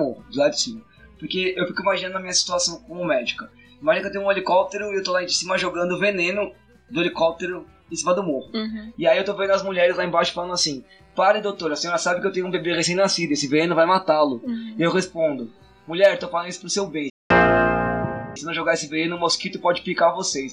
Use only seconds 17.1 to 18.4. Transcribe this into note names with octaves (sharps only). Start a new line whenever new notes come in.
A#1 A#2 F3 C4 C5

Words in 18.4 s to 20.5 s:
Se não jogar esse veneno, o mosquito pode picar vocês.